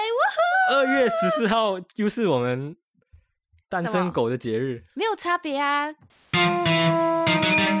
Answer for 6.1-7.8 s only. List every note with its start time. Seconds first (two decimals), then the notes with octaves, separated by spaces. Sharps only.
6.34 F3 F4
6.65 E3 E4
7.27 F3 D#4
7.43 F#3
7.58 G3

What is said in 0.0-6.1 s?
二月十四号又是我们单身狗的节日，没有差别啊，